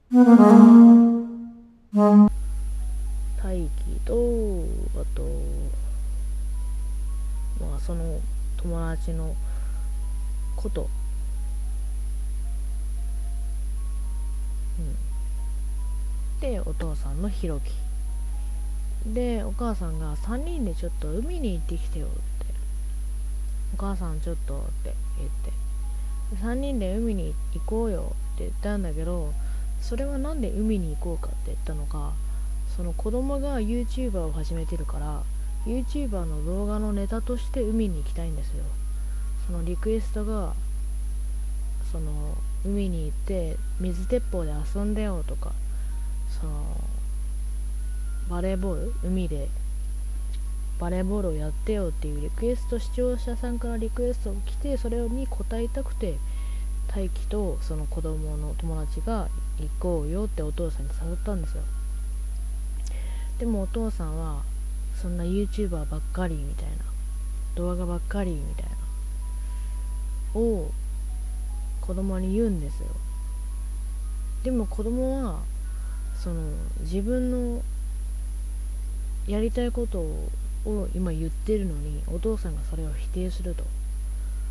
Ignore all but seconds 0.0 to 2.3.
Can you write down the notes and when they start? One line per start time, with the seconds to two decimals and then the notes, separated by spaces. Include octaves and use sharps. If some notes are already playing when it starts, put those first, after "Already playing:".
0.12 B3
0.25 A#3
0.37 G#3
0.50 A#3
1.93 G#3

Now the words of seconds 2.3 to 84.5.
大輝とあとまあその友達のこと。うん。でお父さんのひろき でお母さんが3人でちょっと海に行ってきてよって。お母さんちょっとって言って。3人で海に行こうよって言ったんだけど それは何で海に行こうかって言ったのか その子供が YouTuber を始めてるから YouTuber の動画のネタとして海に行きたいんですよ。そのリクエストがその海に行って水鉄砲で遊んでよとかそのバレーボール海でバレーボールをやってよっていうリクエスト視聴者さんからリクエストが来てそれに応えたくて大輝とその子供の友達が行こうよってお父さんに誘ったんですよ。でもお父さんは そんな YouTuber ばっかりみたいな。動画ばっかりみたいな。を子供に言うんですよ。でも子供はその自分のやりたいことをを今言ってるのにお父さんがそれを否定すると。